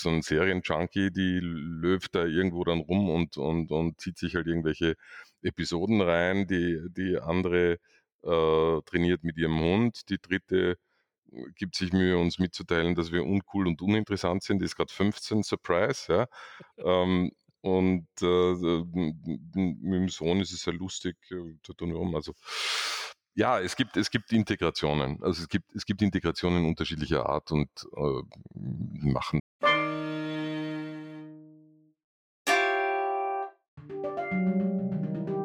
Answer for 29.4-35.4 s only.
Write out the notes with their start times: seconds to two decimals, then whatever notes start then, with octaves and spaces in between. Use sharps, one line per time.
29.63 D#3 D5 C6
32.47 E4 F4 G4 C#5
33.77 D3
33.90 G4
34.04 D5
34.17 F5
34.31 F#3
34.47 G3
34.60 G#3
34.79 C3
34.92 D#3
35.03 D#4
35.15 E4
35.27 G4